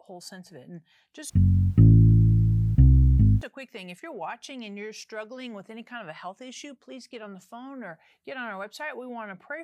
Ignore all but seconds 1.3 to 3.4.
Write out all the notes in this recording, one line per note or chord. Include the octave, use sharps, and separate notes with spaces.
F#1
A1
C2
G#1